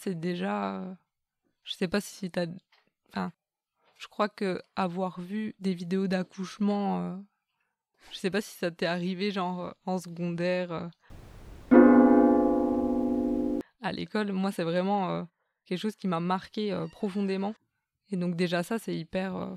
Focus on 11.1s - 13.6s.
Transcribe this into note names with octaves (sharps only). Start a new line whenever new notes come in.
B3 C4 D4 F4 G#4 C5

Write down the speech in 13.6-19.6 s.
à l'école. Moi, c'est vraiment quelque chose qui m'a marqué profondément. Et donc déjà ça, c'est hyper